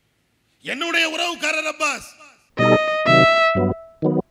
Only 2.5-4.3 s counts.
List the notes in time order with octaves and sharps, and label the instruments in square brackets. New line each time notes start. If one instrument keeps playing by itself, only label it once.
[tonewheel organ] B2 G3 D#4 A4 [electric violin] D#5
[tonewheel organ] C3 D#3 F#3 [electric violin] E5
[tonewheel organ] G2 F#3 B3
D#3 F#3 B3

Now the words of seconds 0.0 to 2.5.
என்னுடைய உறவுக்காரர் அப்பாஸ்